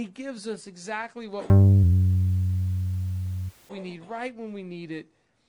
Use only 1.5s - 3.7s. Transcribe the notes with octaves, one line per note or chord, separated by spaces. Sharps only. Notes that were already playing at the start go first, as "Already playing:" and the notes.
Already playing: G2
F2
F#2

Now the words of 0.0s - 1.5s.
He gives us exactly what